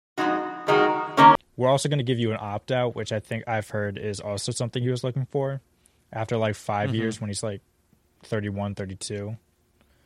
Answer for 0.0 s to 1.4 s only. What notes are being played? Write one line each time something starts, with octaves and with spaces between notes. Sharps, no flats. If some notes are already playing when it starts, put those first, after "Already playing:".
F2 D#3 G#3 D#4 F#4
F2 D#3 G#3 D#4 F#4
D#3 A#3 C#4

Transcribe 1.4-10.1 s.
We're also going to give you an opt out which i think i've heard is also something he was looking for. After like 5 Mm-hmm. years when he's like 31 32